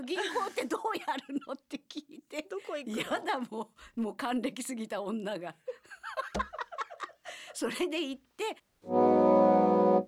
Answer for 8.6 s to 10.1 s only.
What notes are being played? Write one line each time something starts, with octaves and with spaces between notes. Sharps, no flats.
G#2 F#3 B3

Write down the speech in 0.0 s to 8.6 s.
銀行ってどうやるの?」って聞いて。どこ行くの？やだもうもう還暦すぎた女が。それで行って